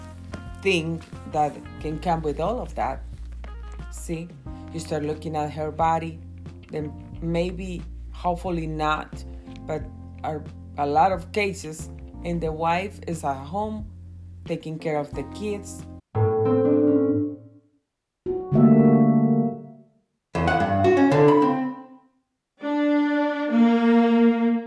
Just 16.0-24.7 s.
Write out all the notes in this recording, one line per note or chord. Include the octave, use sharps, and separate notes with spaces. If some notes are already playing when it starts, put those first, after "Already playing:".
A2
C4
D4
C#4
F#4
D3 G3 A3 A#3 F#4 E5
E2
F#5
G2
F#4
C#4
D3
B5
C4
D4
A#3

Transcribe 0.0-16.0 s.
thing that can come with all of that. See, you start looking at her body, then maybe, hopefully not, but are a lot of cases, and the wife is at home taking care of the kids,